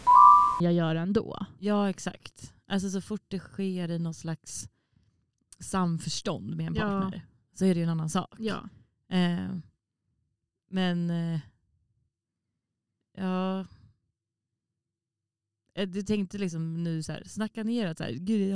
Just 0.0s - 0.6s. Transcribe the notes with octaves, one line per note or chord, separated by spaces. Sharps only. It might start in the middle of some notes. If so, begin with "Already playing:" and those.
B5 C6 D6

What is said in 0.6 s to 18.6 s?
jag gör det ändå. Ja exakt. Alltså så fort det sker i någon slags samförstånd med en Ja. partner så är det ju en annan sak. Ja. Eh, men eh, ja, du tänkte liksom nu så här, snacka ner att så här, gud jag